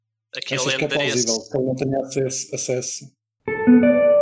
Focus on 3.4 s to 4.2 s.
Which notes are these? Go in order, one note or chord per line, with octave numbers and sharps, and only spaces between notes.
A4
B3
D5